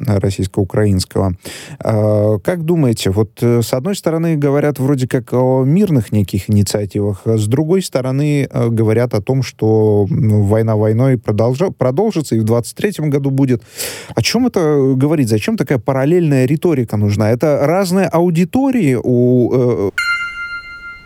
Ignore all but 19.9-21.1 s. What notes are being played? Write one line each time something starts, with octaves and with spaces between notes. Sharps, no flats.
F6 C7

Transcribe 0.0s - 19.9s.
российско-украинского. Как думаете, вот э, с одной стороны говорят вроде как о мирных неких инициативах, а с другой стороны говорят о том, что ну, война войной продолжа, продолжится, и в 23 году будет. О чем это говорит? Зачем такая параллельная риторика нужна? Это разные аудитории у, э,